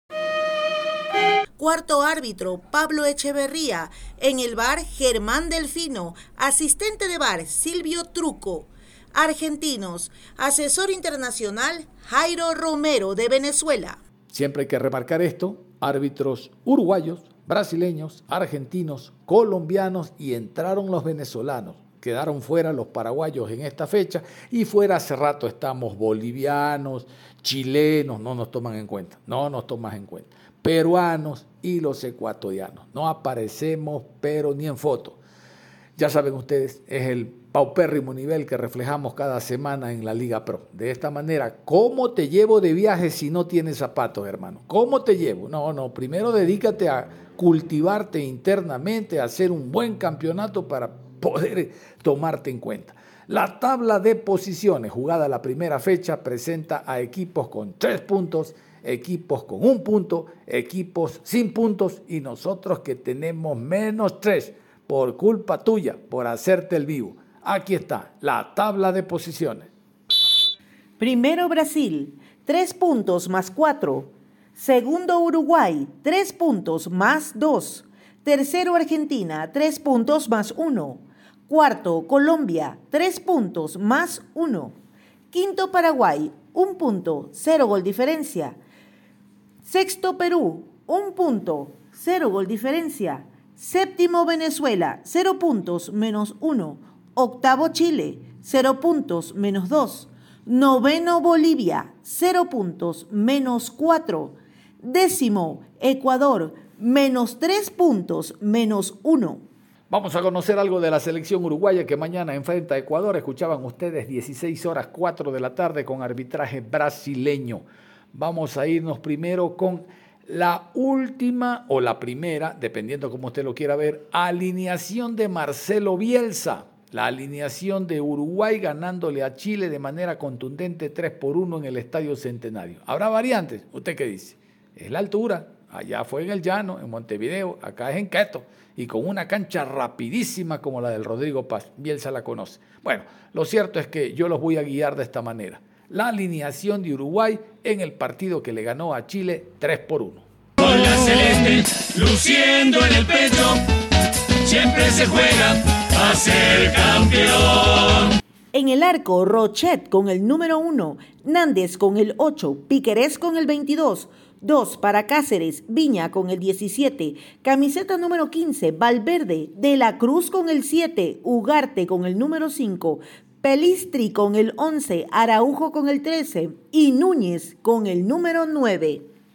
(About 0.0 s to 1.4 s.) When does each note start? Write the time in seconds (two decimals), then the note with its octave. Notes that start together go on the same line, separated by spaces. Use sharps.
0.12 D#5
1.13 G#4 G5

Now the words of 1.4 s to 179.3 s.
Cuarto árbitro, Pablo Echeverría. En el bar, Germán Delfino. Asistente de bar, Silvio Truco. Argentinos. Asesor internacional, Jairo Romero de Venezuela. Siempre hay que remarcar esto. Árbitros uruguayos, brasileños, argentinos, colombianos y entraron los venezolanos quedaron fuera los paraguayos en esta fecha y fuera hace rato estamos bolivianos, chilenos, no nos toman en cuenta, no nos toman en cuenta, peruanos y los ecuatorianos. No aparecemos, pero ni en foto. Ya saben ustedes, es el paupérrimo nivel que reflejamos cada semana en la Liga Pro. De esta manera, ¿cómo te llevo de viaje si no tienes zapatos, hermano? ¿Cómo te llevo? No, no, primero dedícate a cultivarte internamente, a hacer un buen campeonato para poder tomarte en cuenta. La tabla de posiciones jugada la primera fecha presenta a equipos con tres puntos, equipos con un punto, equipos sin puntos y nosotros que tenemos menos tres por culpa tuya, por hacerte el vivo. Aquí está la tabla de posiciones. Primero Brasil, tres puntos más cuatro. Segundo Uruguay, tres puntos más dos. Tercero Argentina, tres puntos más uno. Cuarto, Colombia, tres puntos más uno. Quinto, Paraguay, un punto, cero gol diferencia. Sexto, Perú, un punto, cero gol diferencia. Séptimo, Venezuela, cero puntos menos uno. Octavo, Chile, cero puntos menos dos. Noveno, Bolivia, cero puntos menos cuatro. Décimo, Ecuador, menos tres puntos menos uno. Vamos a conocer algo de la selección uruguaya que mañana enfrenta a Ecuador. Escuchaban ustedes 16 horas 4 de la tarde con arbitraje brasileño. Vamos a irnos primero con la última o la primera, dependiendo como usted lo quiera ver, alineación de Marcelo Bielsa. La alineación de Uruguay ganándole a Chile de manera contundente 3 por 1 en el Estadio Centenario. ¿Habrá variantes? ¿Usted qué dice? Es la altura. Allá fue en el llano, en Montevideo, acá es en Queto y con una cancha rapidísima como la del Rodrigo Paz. Bielsa la conoce. Bueno, lo cierto es que yo los voy a guiar de esta manera. La alineación de Uruguay en el partido que le ganó a Chile 3 por 1. Con la celeste luciendo en el pecho, siempre se juega a ser campeón. En el arco, Rochet con el número 1, Nández con el 8, Piquerés con el 22, 2 para Cáceres, Viña con el 17, camiseta número 15, Valverde, De la Cruz con el 7, Ugarte con el número 5, Pelistri con el 11, Araujo con el 13 y Núñez con el número 9.